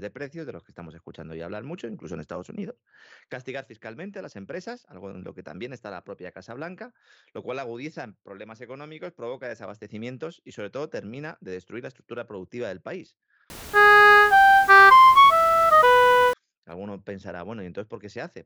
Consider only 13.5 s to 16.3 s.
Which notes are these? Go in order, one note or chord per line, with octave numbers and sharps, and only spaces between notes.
G#4
G5
G4
C6
C#6
E5
D#5
B4